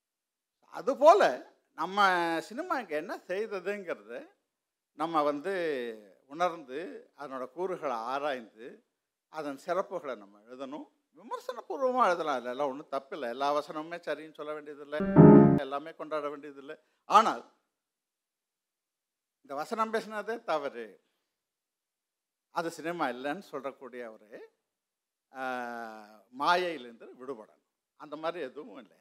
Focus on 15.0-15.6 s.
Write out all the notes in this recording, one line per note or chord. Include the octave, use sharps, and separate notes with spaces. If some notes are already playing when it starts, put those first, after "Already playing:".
Already playing: G3
F#2 D3 F3 G#3